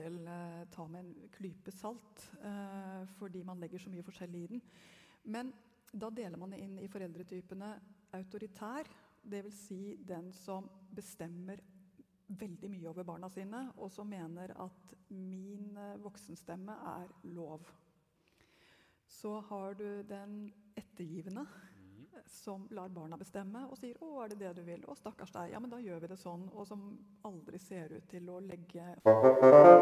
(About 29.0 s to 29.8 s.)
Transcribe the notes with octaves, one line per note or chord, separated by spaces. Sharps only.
A2
C3
C3
D3
F3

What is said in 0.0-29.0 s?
del ta med en klype salt, fordi man legger så mye forskjellig i den. Men da deler man det inn i foreldretypene autoritær, dvs. Si den som bestemmer veldig mye over barna sine, og som mener at min eh, voksenstemme er lov. Så har du den ettergivende, som lar barna bestemme og sier 'Å, er det det du vil?' 'Å, stakkars deg. Ja, men da gjør vi det sånn.' Og som aldri ser ut til å legge,